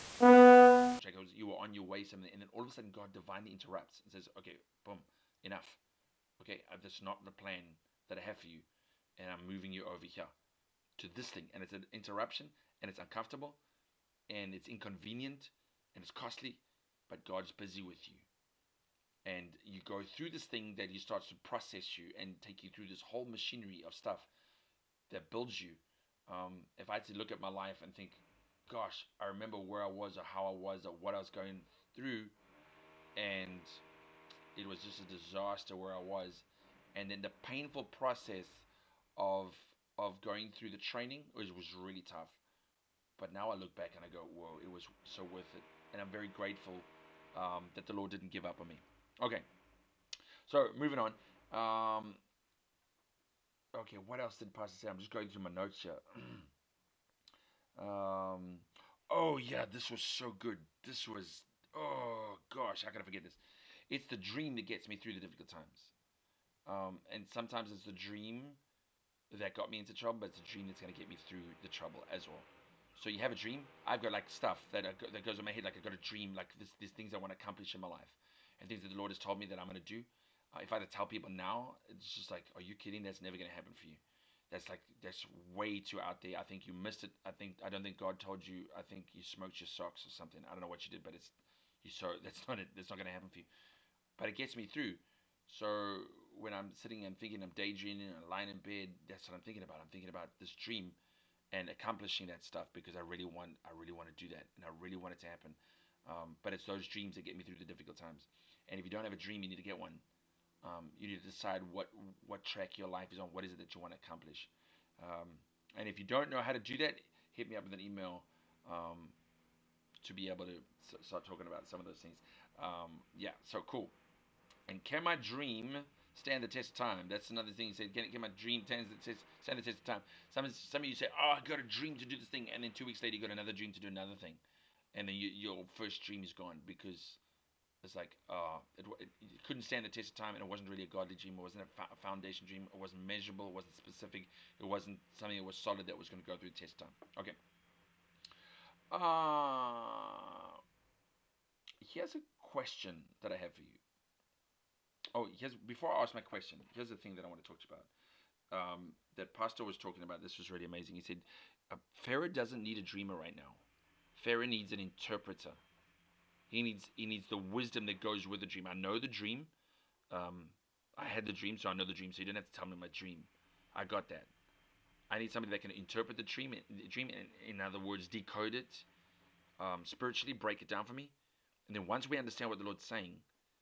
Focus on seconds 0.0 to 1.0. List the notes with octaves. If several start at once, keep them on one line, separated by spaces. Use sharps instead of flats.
B3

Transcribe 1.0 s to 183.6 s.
track. It was you were on your way somewhere, and then all of a sudden God divinely interrupts and says, "Okay, boom, enough. Okay, uh, that's not the plan that I have for you, and I'm moving you over here to this thing." And it's an interruption, and it's uncomfortable, and it's inconvenient and it's costly, but God's busy with you. And you go through this thing that He starts to process you and take you through this whole machinery of stuff that builds you. Um, if I had to look at my life and think, gosh, I remember where I was or how I was or what I was going through, and it was just a disaster where I was. And then the painful process of of going through the training was, was really tough. But now I look back and I go, whoa, it was so worth it. And I'm very grateful um, that the Lord didn't give up on me. Okay. So moving on. Um, okay, what else did Pastor say? I'm just going through my notes here. um, oh, yeah, this was so good. This was, oh, gosh, how can I forget this? It's the dream that gets me through the difficult times. Um, and sometimes it's the dream that got me into trouble, but it's a dream that's going to get me through the trouble as well. So you have a dream. I've got like stuff that that goes in my head. Like I've got a dream. Like this, these things I want to accomplish in my life, and things that the Lord has told me that I'm going to do. Uh, if I had to tell people now, it's just like, are you kidding? That's never going to happen for you. That's like that's way too out there. I think you missed it. I think I don't think God told you. I think you smoked your socks or something. I don't know what you did, but it's you so that's not it. That's not going to happen for you. But it gets me through. So when I'm sitting and thinking, I'm daydreaming and lying in bed. That's what I'm thinking about. I'm thinking about this dream and accomplishing that stuff because I really want I really want to do that and I really want it to happen. Um, but it's those dreams that get me through the difficult times. And if you don't have a dream, you need to get one. Um, you need to decide what what track your life is on. What is it that you want to accomplish? Um, and if you don't know how to do that, hit me up with an email um, to be able to start talking about some of those things. Um, yeah, so cool. And can my dream stand the test of time. That's another thing he said. Can, can my dream stand the test, stand the test of time? Some, some of you say, oh, I got a dream to do this thing. And then two weeks later, you got another dream to do another thing. And then you, your first dream is gone because it's like, uh, it, it, it, couldn't stand the test of time and it wasn't really a godly dream. It wasn't a, fa- foundation dream. It wasn't measurable. It wasn't specific. It wasn't something that was solid that was going to go through the test time. Okay. Uh, here's a question that I have for you oh, here's before I ask my question. Here's the thing that I want to talk to you about. Um, that pastor was talking about. This was really amazing. He said, uh, Pharaoh doesn't need a dreamer right now. Pharaoh needs an interpreter. He needs he needs the wisdom that goes with the dream. I know the dream. Um, I had the dream, so I know the dream. So you do not have to tell me my dream. I got that. I need somebody that can interpret the dream. The Dream, in, in other words, decode it, um, spiritually, break it down for me, and then once we understand what the Lord's saying,